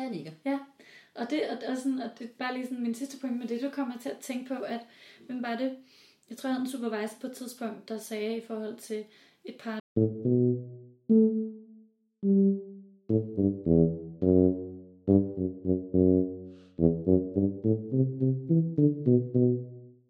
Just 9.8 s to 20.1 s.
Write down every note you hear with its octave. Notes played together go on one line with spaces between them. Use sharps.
A2
B2
A3
G3
A2
G2
E2
F#2
G2
F#2
F#2
F#2
E2
F#2
G2
A2
C3
C3
E3
D3
B2
B2